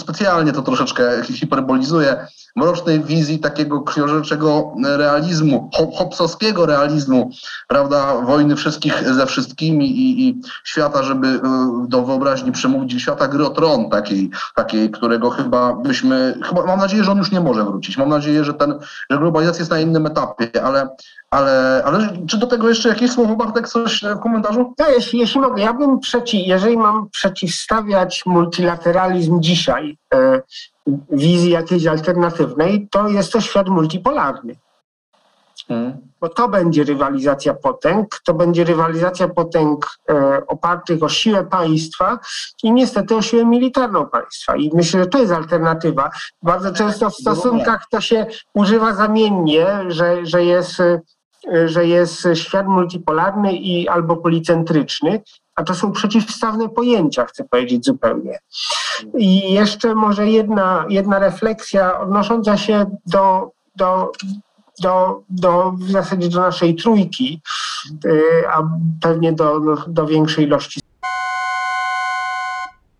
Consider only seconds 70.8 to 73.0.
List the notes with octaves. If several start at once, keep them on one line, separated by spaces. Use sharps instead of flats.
F#5 C6